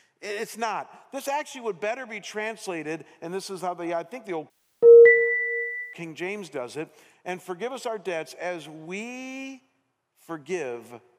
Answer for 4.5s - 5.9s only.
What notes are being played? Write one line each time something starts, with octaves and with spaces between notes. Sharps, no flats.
A#4
B6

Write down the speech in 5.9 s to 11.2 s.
King James does it, and forgive us our debts as we forgive